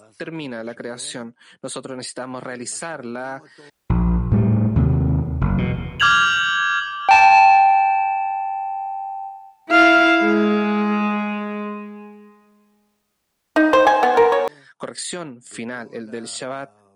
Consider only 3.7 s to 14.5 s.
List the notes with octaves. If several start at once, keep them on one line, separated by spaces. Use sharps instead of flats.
A#1
A2 G3 A3
D#2 C3
F#1
E2 B2
D6 F6 G6 G#6 F7 F#7
G5 A5
E4 F5
G#3
D#4
C5
G#5
B3
A#4
C#5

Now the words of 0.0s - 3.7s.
termina la creación. Nosotros necesitamos realizar la